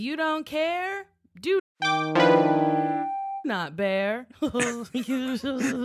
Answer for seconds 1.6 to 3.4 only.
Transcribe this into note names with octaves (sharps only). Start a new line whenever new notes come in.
D#3 G5 D6
F3 D4 E4 B4 G5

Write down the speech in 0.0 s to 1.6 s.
you don't care, do